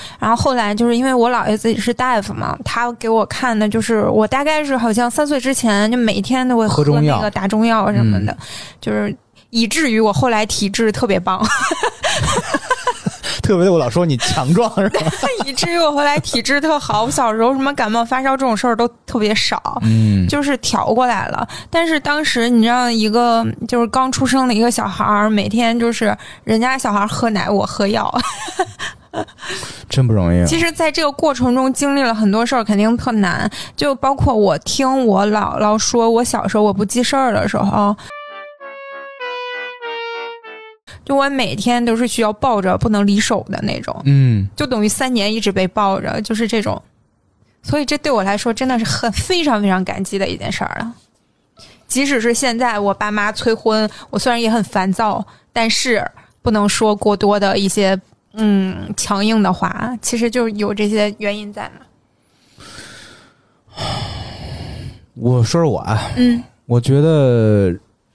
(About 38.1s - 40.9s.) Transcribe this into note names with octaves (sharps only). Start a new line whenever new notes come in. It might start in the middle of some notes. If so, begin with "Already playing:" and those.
Already playing: D5
A3 D4 G4
A3 C#4 F4 C#5
G#3 C#4 F4
C4 F4 B4
A#3 D#4 G4
A#3 D#4 G4 A#4
A#3 D4 F#4
G3 B3 E4 A4